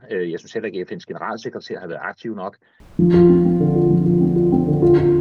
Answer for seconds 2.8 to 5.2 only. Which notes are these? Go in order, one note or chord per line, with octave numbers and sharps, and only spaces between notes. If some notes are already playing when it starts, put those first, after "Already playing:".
F3
F4
C4
C4
D3
F4
F3
F4
C4
F4
C4
D3
F4
F4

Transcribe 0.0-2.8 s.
Øh, jeg synes heller ikke, at FN's generalsekretær har været aktiv nok,